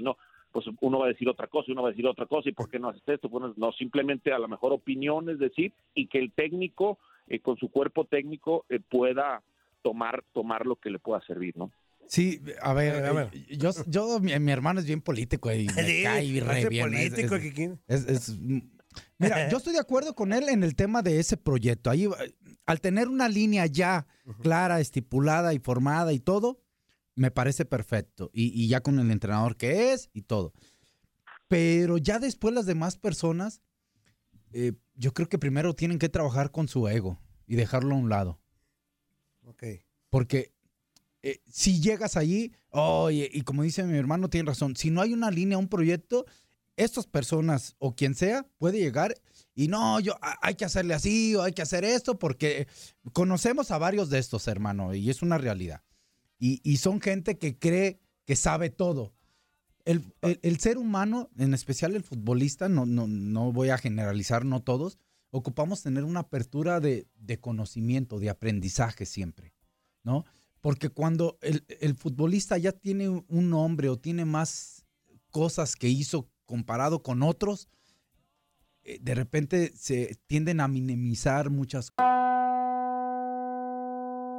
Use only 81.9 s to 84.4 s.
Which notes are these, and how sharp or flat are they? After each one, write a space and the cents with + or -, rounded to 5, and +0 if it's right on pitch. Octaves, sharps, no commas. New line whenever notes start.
B3 +25